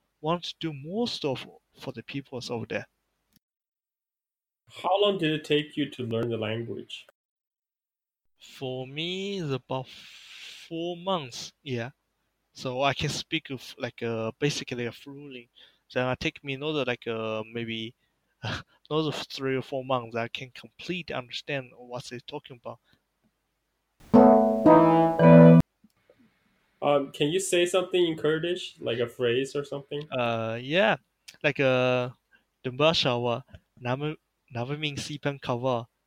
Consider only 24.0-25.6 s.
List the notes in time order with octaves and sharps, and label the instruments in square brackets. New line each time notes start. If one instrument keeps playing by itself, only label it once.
[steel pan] A3 B3 [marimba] C#5 E5
[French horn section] E3 [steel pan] D#4 [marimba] B5
[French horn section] A2 B4 D5 [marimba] E3 B3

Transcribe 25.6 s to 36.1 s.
Um, can you say something in Kurdish, like a phrase or something? Uh, yeah, like the Bashawa Navamin Sipan Kava